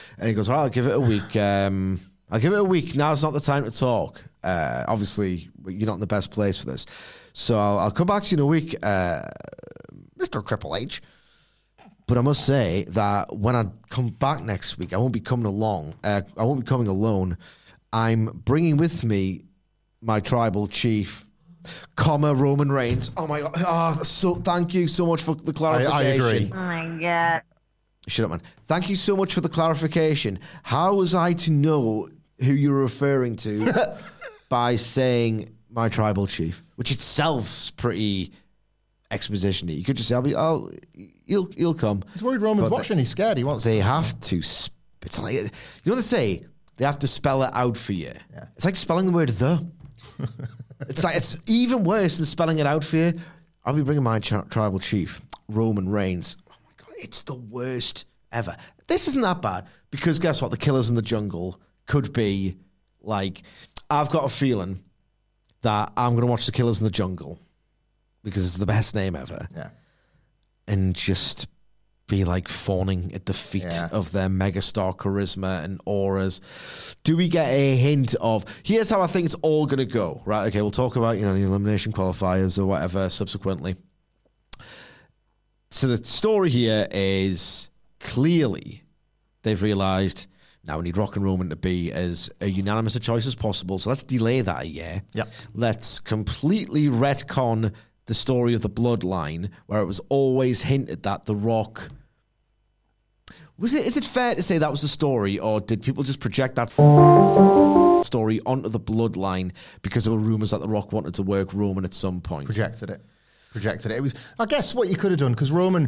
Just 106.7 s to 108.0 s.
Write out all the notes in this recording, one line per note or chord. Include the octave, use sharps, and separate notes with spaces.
D3
F4
G3
G3
D4
F4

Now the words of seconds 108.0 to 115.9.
story onto the bloodline because there were rumors that the Rock wanted to work Roman at some point? projected it. Projected it. It was, I guess, what you could have done because Roman.